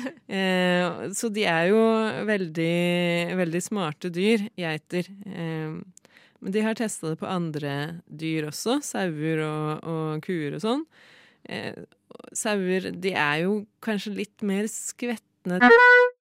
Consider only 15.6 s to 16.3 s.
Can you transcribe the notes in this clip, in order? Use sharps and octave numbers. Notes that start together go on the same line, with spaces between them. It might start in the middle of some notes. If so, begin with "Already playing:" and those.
B3
A#4
B4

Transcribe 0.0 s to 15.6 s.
Eh, så de er jo veldig, veldig smarte dyr, geiter. Eh, men de har testa det på andre dyr også, sauer og, og kuer og sånn. Eh, sauer de er jo kanskje litt mer skvettende.